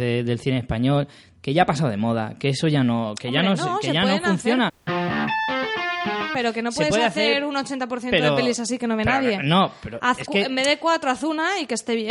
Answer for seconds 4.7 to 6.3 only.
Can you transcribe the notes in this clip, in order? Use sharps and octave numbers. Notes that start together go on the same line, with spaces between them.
F3
D2
A5
C4
A4
F4
G#3
D#4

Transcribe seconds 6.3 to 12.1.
pero que no puedes puede hacer, un 80% pero- de pelis así que no ve pero- nadie. No, pero Haz es que En vez de cuatro, haz una y que esté bien.